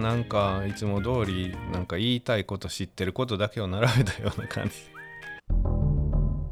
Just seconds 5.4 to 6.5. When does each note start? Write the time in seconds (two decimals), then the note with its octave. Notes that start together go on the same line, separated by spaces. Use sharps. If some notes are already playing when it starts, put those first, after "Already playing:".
5.50 E1
5.65 E1
5.82 D3
5.97 D2
6.13 E1